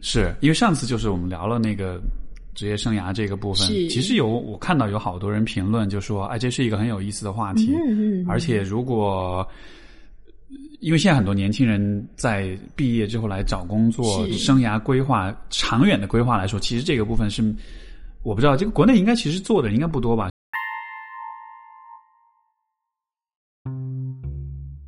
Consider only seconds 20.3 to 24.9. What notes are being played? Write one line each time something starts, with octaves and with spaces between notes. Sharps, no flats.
A5 A#5 C6
C3
C#2